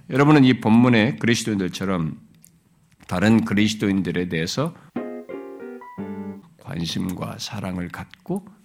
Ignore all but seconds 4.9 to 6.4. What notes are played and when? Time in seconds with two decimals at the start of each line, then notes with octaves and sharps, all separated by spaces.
4.96 B3 F4 G#4 C5 D#5
5.29 C#4 F4 G4 A#4 C5
5.60 B3 G4 A#4
5.81 B5
5.98 G2 G3 G#3 D4 A4